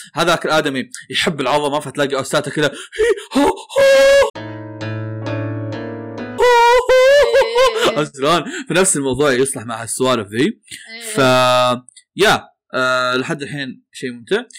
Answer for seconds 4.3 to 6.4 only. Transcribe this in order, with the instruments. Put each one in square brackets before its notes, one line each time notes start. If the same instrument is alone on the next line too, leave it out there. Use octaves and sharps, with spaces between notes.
[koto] A2 [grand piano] D#4
[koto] A2
[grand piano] C#4
[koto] A2 [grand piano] D4
[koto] A2 [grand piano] A#3
[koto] A2 [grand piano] B3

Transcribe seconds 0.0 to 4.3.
هذاك الادمي يحب العظمه فتلاقي أوستاته كذا